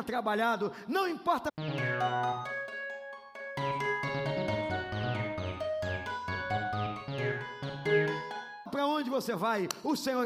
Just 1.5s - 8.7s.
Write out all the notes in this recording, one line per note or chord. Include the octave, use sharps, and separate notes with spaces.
D#3
C#3
B2 C#5
F#5
D#6
C#5
C#5
G#5
C#6
C#5
C#3 B5
G#4
C#3 C#5
C#3
C#3 D#4
F#3
G#2 D#4
F#2 F#4
G#2 D#5
B2
G#2 D#4
F#2 D#6
D#5
F#2 G#5
B4
F#2 C#5
G#2 F#5
G#2 D#6
C#5
C#3
B2 G#4
B4
C#3 G#5
D#3 G#4
B4
G#5